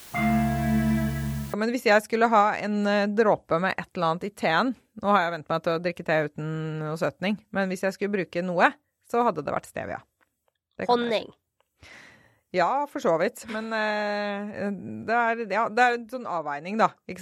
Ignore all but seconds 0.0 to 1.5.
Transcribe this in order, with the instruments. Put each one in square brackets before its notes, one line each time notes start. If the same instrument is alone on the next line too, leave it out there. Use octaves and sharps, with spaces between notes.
[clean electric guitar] C#2 F5 [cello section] A3 E4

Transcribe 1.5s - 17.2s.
men hvis jeg skulle ha en eh, dråpe med et eller annet i teen Nå har jeg vent meg til å drikke te uten noe søtning, men hvis jeg skulle bruke noe, så hadde det vært stevia. Det jeg Honning. ja, for så vidt. Men uh, det, er, ja, det er en sånn avveining, da. Ikke